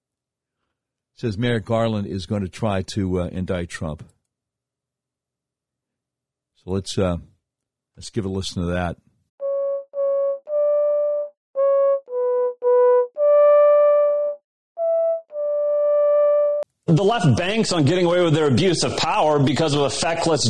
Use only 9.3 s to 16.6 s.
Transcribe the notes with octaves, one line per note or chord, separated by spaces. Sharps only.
C#5
C#5
D5
C#5
B4
B4
D5
E5
D5